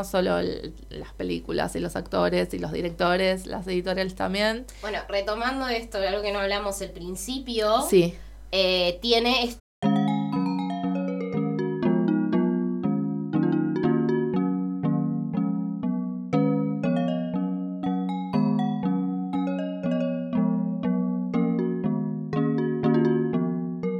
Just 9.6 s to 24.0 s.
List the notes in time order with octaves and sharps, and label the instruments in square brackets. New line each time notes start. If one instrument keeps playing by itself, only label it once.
[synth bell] D#3 G#3 C#4 F5
F#5
G#5
F#3 C#4 B5
A#5
G#5
F5
F#3 C#4
C#5
B4
A#4
D#3 G#3 C#4 A#4
F#4
F3 G#3 B3 F4
D#4
F#3 B3 F4
D#3 G#3 C#4
D#3 F#3 A#3 C#4 D#4
F4
D#4
F#4
D#3 A#3 C#4 F4
F#4
F#3 C#4
D#3 F#3 A#3 C#4
F3 G#3 C#4
F#3 B3
D#3 G#3 C#4 B4
F3 B3 C#5
F5
D#5
F#3 C#4
F#3 C#4 F#5
G#5
D#3 G#3 B3 B5
F#5
F#3 C#4
F#3 C#4 G#5
C#5
D#5
F3 B3 C#5
D#5
C#5
F3 G#3 B3
F#3 B3
F3 A#3 C#4 A#4
F#4
D#3 G#3 B3
D#3 A#3 C#4 G#4
F#4
D#3 A#3 C#4 F#4
F4
F#4
F3 B3
F#3 A#4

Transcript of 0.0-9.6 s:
solo el- las películas y los actores y los directores, las editoriales también. Bueno, retomando esto, algo que no hablamos al principio. Sí. Eh, tiene, es